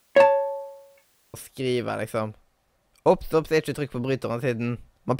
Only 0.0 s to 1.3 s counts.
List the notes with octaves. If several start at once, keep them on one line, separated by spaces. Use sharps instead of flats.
C#5 A5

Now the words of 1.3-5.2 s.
å skrive, liksom. Ops, ops, ikke trykk på bryteren, siden man